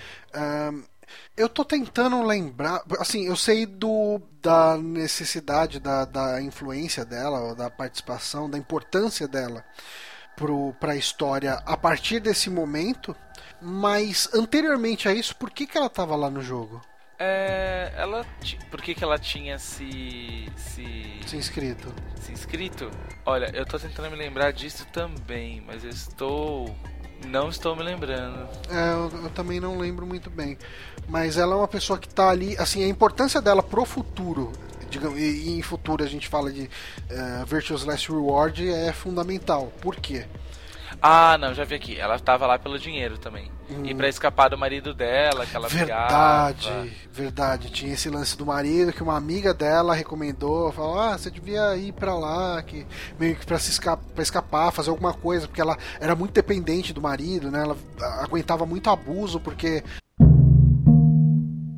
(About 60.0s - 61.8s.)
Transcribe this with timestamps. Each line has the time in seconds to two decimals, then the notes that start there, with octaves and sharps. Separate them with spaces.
60.20 C#2 C3 D#3 A#3
60.86 D#3 A#3